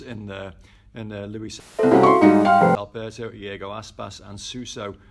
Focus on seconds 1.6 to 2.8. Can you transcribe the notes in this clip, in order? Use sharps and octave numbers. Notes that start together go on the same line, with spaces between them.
C2 A4 C5 E5
C2 C4 C#4 E4 F#4 F5 F#5
C6 C#6
G#2 G3 G#3 D#4 C#7
F5 G5 C6 F6
F1 B4 C5 C7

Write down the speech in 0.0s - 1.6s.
in the in Luis